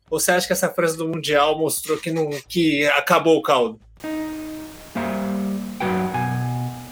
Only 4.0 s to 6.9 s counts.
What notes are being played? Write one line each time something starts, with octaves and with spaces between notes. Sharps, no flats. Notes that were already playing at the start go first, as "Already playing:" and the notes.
D#4
G3 A#3 C5 E5
F#2 E3 F#3 F#4 B4 G5
B2 G#5